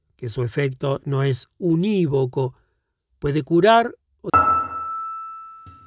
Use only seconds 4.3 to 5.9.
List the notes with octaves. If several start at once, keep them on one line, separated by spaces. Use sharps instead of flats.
E6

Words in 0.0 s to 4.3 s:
que su efecto no es unívoco, puede curar o